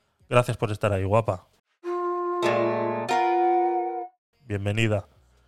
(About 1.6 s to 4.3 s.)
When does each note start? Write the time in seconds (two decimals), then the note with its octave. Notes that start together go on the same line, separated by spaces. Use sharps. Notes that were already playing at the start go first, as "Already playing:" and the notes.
1.84 F4
2.42 A#2 G#3 A3
3.09 F4 A#4 B4 F#5